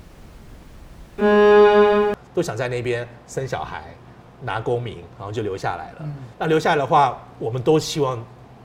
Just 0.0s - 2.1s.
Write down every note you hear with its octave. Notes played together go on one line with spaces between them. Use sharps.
G#3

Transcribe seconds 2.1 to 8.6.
都想在那边生小孩、拿公民，然后就留下来了。那留下来的话，我们都希望